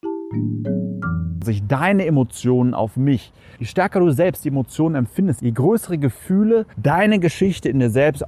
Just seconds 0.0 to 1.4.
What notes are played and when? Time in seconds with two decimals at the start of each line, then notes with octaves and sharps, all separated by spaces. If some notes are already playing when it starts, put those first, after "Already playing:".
0.03 E4 G4 A5
0.31 A2 D#3 F#3 A3 A#3 D4
0.65 F#3 B3 C4 G#4 C#5
1.02 F2 E3 D6 F6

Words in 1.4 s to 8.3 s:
sich deine Emotionen auf mich. Je stärker du selbst die Emotionen empfindest, je größere Gefühle deine Geschichte in dir selbst